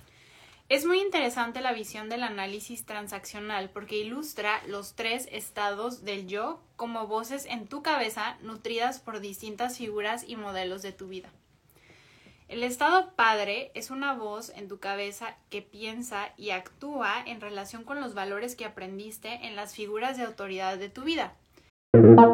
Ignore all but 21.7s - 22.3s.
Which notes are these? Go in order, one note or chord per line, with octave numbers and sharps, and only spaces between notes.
A#2
G#2
A#2
A#3